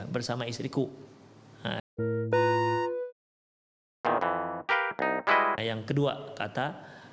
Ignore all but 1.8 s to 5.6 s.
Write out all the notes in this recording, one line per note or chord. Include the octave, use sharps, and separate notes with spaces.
A2 A#4
F4 B4 A#5
E2 A#2 D#3
F2 E3
G4 A#4 B4 F5 G5
C2 D#4
G3 G#3 E4 F#4 B4 D#5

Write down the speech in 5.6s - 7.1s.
yang kedua kata